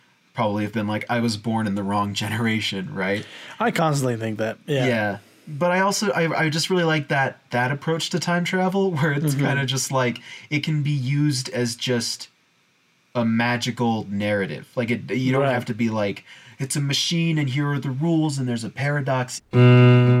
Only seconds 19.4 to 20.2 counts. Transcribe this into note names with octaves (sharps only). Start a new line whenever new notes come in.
B2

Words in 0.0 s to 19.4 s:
probably have been like, I was born in the wrong generation, right? I constantly think that. Yeah. Yeah. But I also I, I just really like that that approach to time travel where it's Mm-hmm. kind of just like it can be used as just a magical narrative. Like it you don't Right. have to be like it's a machine and here are the rules and there's a paradox.